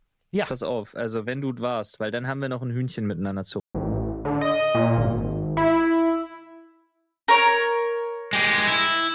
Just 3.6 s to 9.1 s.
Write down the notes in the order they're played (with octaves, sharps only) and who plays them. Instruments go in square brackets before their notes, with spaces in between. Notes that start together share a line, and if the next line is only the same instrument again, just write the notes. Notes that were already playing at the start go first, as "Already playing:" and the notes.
[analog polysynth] A1
D3
D#5
A#2
G#1
E4
[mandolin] A#4 C#5
[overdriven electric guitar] G#3 G4
E4